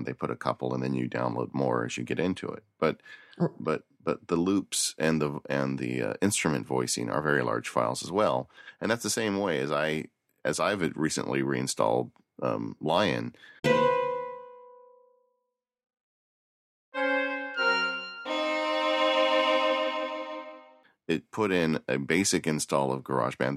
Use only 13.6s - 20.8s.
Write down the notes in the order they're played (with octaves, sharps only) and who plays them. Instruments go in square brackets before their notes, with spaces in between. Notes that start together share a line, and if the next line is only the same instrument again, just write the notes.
[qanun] B4 C5
[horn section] C#4 C5
[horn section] F#3 C4 A#4 [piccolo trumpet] F6
[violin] C4 D#4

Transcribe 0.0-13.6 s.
They put a couple, and then you download more as you get into it. But but but the loops and the and the uh, instrument voicing are very large files as well. And that's the same way as I as I've recently reinstalled um, Lion